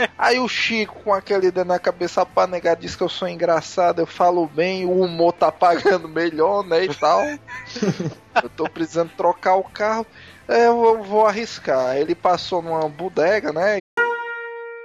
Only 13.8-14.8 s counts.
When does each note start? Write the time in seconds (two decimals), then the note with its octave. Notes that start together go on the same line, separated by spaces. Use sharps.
13.97 A#4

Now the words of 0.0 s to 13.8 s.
Aí o Chico, com aquele dedo na cabeça pra negar, diz que eu sou engraçado, eu falo bem, o humor tá pagando melhor, né? E tal. Eu tô precisando trocar o carro. É, eu vou- arriscar. Ele passou numa bodega, né?